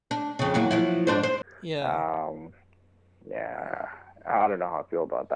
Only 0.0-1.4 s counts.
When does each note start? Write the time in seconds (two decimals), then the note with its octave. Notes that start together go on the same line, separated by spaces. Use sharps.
0.11 D4
0.39 F2 C#3
0.54 E2 F#3 A#3
0.71 F3 F#3 E4
1.07 G#2 D4 C5
1.23 C5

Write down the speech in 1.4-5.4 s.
Yeah. Um, yeah, I don't know how I feel about that.